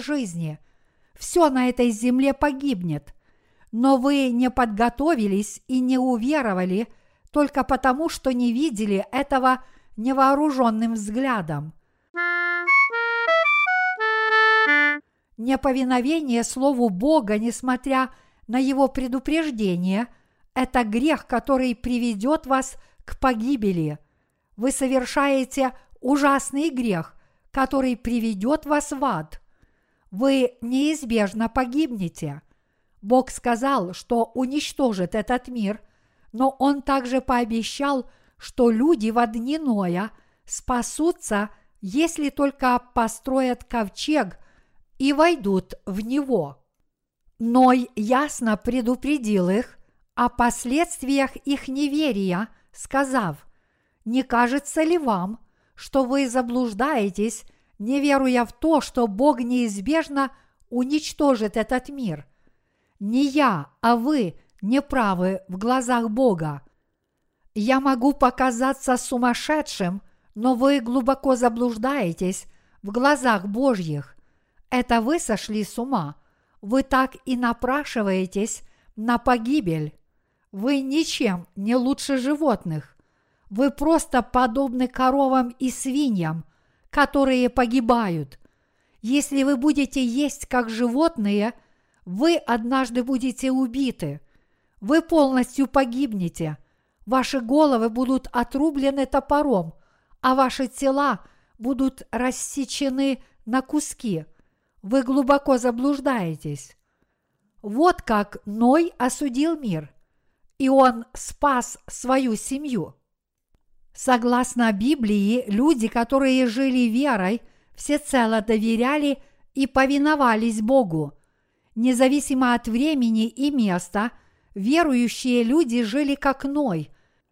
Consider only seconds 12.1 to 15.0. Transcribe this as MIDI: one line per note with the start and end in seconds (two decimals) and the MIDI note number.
12.16 12.62 65
12.67 12.84 85
12.92 13.24 70
13.28 13.40 76
13.44 13.65 86
13.67 13.91 78
14.00 14.28 69
14.31 14.65 69
14.67 14.92 62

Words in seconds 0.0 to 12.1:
жизни. Все на этой земле погибнет. Но вы не подготовились и не уверовали только потому, что не видели этого невооруженным взглядом.